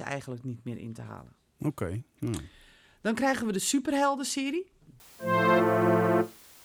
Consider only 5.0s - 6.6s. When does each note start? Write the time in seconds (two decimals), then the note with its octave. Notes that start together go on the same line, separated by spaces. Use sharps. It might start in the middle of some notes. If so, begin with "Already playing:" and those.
5.21 A2 F3 A3 C5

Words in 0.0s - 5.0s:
eigenlijk niet meer in te halen. Oké. Hm. Dan krijgen we de superhelden-serie.